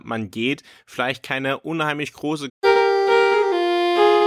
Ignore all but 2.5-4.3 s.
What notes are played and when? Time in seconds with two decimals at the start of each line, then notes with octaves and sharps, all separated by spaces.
2.64 G4 A#4
3.08 A#4
3.35 G#4
3.43 G4
3.52 F4
3.96 G#4